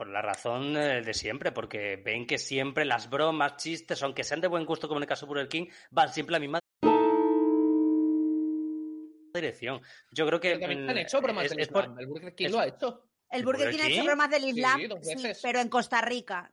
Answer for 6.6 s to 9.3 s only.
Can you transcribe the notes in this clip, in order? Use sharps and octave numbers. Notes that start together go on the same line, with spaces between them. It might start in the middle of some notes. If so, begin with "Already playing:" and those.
D#4 E4 A4 A5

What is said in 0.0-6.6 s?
por la razón eh, de siempre, porque ven que siempre las bromas, chistes, aunque sean de buen gusto, como en el caso de Burger King, van siempre en la misma